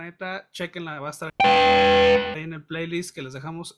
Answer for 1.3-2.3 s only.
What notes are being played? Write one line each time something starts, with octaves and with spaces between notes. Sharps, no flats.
B4 G5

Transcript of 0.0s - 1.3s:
neta, chequenla, va a estar